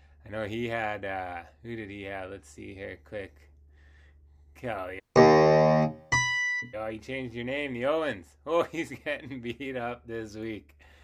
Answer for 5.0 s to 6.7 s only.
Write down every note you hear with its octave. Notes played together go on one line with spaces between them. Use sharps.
D#2
B5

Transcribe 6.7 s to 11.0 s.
Oh, he changed your name, the Owens. Oh, he's getting beat up this week.